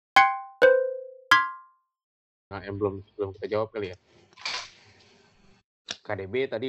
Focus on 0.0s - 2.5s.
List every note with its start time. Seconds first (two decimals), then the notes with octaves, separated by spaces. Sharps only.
0.16 G5 C6 F#6 G#6 C7 C#7
0.62 B4 C5
1.31 C6 D6 F6 G#6 B6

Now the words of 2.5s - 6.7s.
kan yang belum belum kita jawab kali ya. KDB tadi